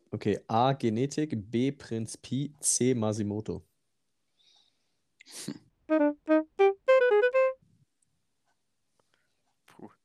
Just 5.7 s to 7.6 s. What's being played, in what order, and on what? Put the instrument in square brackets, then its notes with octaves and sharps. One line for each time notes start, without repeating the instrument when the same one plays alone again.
[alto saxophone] D#4
D4
D#4
G4
C5
B4
G#4
B4
C5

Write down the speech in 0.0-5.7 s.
Okay, A. Genetik, B. Prinz Pi, C. Masimoto.